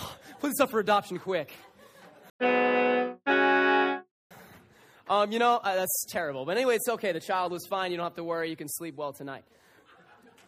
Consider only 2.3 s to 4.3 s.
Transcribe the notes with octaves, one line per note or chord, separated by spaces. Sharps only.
G#2 F#3 B3
C#3 G#3 C#4 F#4